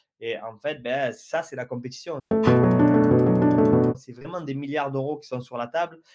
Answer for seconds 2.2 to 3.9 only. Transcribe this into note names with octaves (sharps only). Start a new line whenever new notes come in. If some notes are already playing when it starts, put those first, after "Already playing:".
A3
B2
F#3
D4
A3
B2
F#3
D4
A3
B2